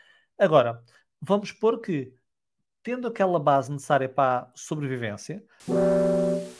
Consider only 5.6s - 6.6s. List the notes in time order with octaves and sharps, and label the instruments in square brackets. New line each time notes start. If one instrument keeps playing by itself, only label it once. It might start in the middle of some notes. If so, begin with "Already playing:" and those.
[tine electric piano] F3 B3 F#4 G4 A4 D5